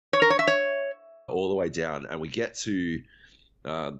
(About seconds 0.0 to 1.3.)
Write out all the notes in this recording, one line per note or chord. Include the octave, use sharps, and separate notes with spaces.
C#5
A#4
C#5
E5
C#5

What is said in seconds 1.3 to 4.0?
all the way down, and we get to uh,